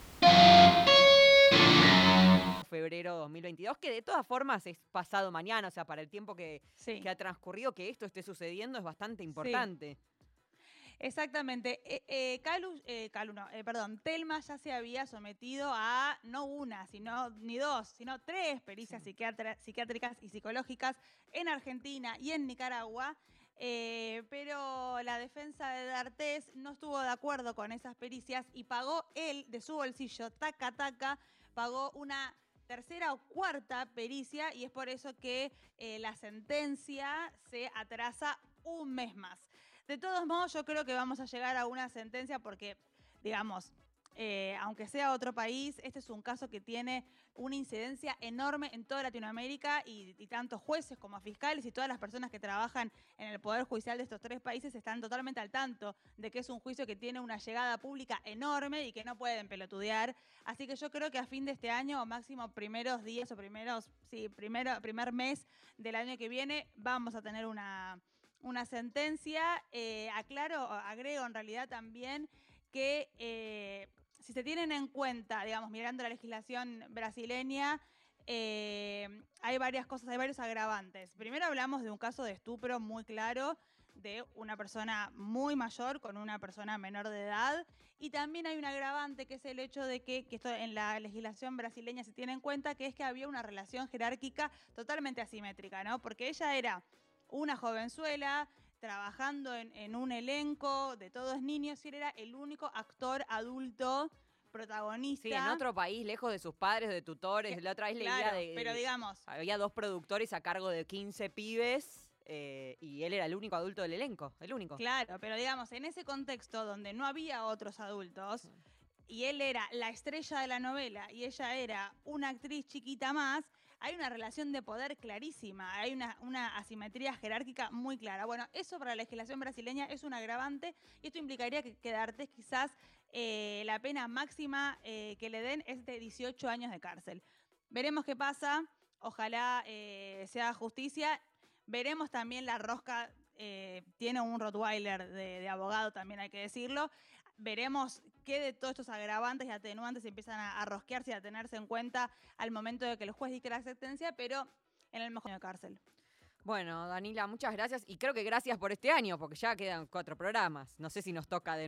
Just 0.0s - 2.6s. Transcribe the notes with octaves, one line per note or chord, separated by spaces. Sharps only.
F#2 F4
C#5
A#2 D3
F#2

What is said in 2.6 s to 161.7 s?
febrero 2022, que de todas formas es pasado mañana, o sea, para el tiempo que, Sí. que ha transcurrido que esto esté sucediendo es bastante importante. Exactamente. Eh, eh, Calu, eh, Calu no, eh, perdón, Telma ya se había sometido a no una, sino ni dos, sino tres pericias psiquiátricas y psicológicas en Argentina y en Nicaragua. eh, pero la defensa de D'Artés no estuvo de acuerdo con esas pericias y pagó él de su bolsillo, taca taca, pagó una tercera o cuarta pericia y es por eso que eh, la sentencia se atrasa un mes más. De todos modos, yo creo que vamos a llegar a una sentencia porque, digamos, eh, aunque sea otro país, este es un caso que tiene una incidencia enorme en toda Latinoamérica y, y tanto jueces como fiscales y todas las personas que trabajan en el Poder Judicial de estos tres países están totalmente al tanto de que es un juicio que tiene una llegada pública enorme y que no pueden pelotudear. Así que yo creo que a fin de este año, o máximo primeros días o primeros, sí, primero, primer mes del año que viene, vamos a tener una, una sentencia. Eh, aclaro, agrego en realidad también que eh, si se tienen en cuenta, digamos, mirando la legislación brasileña, eh, hay varias cosas, hay varios agravantes. Primero hablamos de un caso de estupro muy claro de una persona muy mayor con una persona menor de edad. Y también hay un agravante que es el hecho de que, que esto en la legislación brasileña se tiene en cuenta, que es que había una relación jerárquica totalmente asimétrica, ¿no? Porque ella era una jovenzuela trabajando en, en un elenco de todos niños y él era el único actor adulto protagonista. Sí, en otro país, lejos de sus padres, de tutores. La otra vez leía de. pero digamos, Había dos productores a cargo de 15 pibes eh, y él era el único adulto del elenco, el único. Claro, pero digamos, en ese contexto donde no había otros adultos y él era la estrella de la novela y ella era una actriz chiquita más, hay una relación de poder clarísima, hay una, asimetría jerárquica muy clara. Bueno, eso para la legislación brasileña es un agravante y esto implicaría que, que D'Artés quizás eh, la pena máxima eh, que le den es de 18 años de cárcel. Veremos qué pasa, ojalá eh, sea justicia. Veremos también la rosca, tiene un Rottweiler de abogado, también hay que decirlo. Veremos qué de todos estos agravantes y atenuantes empiezan a, a rosquearse y a tenerse en cuenta al momento de que el juez dicte la sentencia, pero en el mejor de cárcel. Bueno, Danila, muchas gracias y creo que gracias por este año, porque ya quedan cuatro programas. No sé si nos toca de